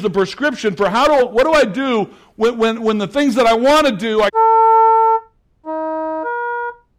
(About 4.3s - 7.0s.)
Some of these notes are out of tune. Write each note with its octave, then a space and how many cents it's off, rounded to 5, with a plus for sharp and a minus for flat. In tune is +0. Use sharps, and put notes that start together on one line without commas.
A4 +35
D#4 +30
A#4 +45